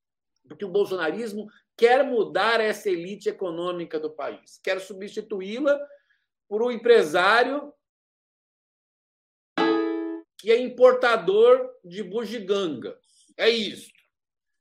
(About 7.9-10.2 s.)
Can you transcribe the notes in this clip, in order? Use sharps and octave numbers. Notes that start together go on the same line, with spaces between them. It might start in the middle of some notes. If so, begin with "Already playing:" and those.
E4 G#4 A4